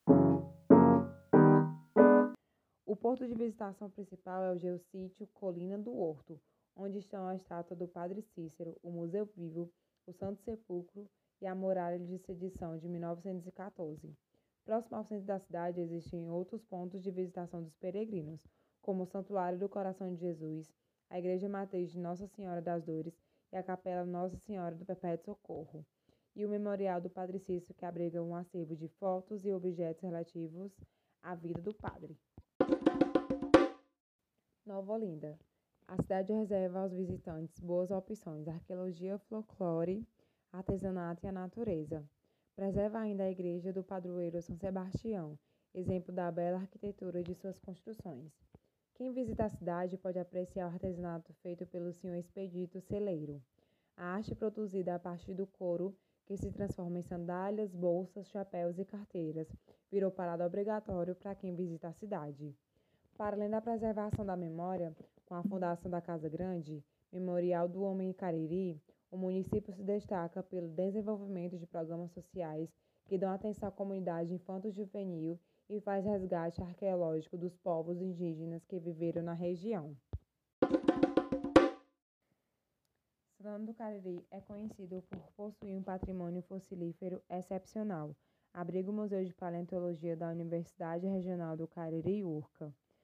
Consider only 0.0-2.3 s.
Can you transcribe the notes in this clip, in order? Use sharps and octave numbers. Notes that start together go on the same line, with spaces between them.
F#2 C#3 E3
F#2 C#3 F3 A#3
D#3 G3 B3
G#3 B3 D4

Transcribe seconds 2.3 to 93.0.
O ponto de visitação principal é o geossítio Colina do Horto, onde estão a estátua do Padre Cícero, o Museu Vivo, o Santo Sepulcro e a Muralha de Sedição de 1914. Próximo ao centro da cidade existem outros pontos de visitação dos peregrinos, como o Santuário do Coração de Jesus, a Igreja Matriz de Nossa Senhora das Dores e a Capela Nossa Senhora do Perpétuo Socorro, e o Memorial do Padre Cícero, que abriga um acervo de fotos e objetos relativos à vida do padre. Nova Olinda a cidade reserva aos visitantes boas opções: arqueologia, folclore, artesanato e a natureza. Preserva ainda a igreja do padroeiro São Sebastião, exemplo da bela arquitetura de suas construções. Quem visita a cidade pode apreciar o artesanato feito pelo senhor Expedito Celeiro. A arte produzida a partir do couro, que se transforma em sandálias, bolsas, chapéus e carteiras, virou parada obrigatório para quem visita a cidade. Para além da preservação da memória, com a fundação da Casa Grande, Memorial do Homem Cariri, o município se destaca pelo desenvolvimento de programas sociais que dão atenção à comunidade infanto-juvenil e faz resgate arqueológico dos povos indígenas que viveram na região. Santana do Cariri é conhecido por possuir um patrimônio fossilífero excepcional. Abriga o Museu de Paleontologia da Universidade Regional do Cariri, URCA.